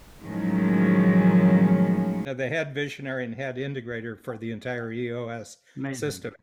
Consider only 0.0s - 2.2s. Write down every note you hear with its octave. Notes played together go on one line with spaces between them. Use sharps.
A2 D#3 F3 F#3 G#3 C#4